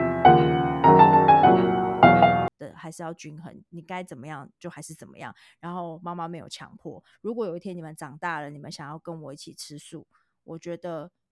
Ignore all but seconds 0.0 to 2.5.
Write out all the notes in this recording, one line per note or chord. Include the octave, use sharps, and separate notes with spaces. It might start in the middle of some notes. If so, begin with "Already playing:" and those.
Already playing: E2 C3 F3 E5
D#2 C#3 F3 F#5
F#2 D#3 F#3 A#5
A5
A5
G#5
C2 A#2 F#3 F#5
E2 B2 F#3 F5
F5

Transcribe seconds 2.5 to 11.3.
的还是要均衡，你该怎么样就还是怎么样。然后妈妈没有强迫。如果有一天你们长大了，你们想要跟我一起吃素，我觉得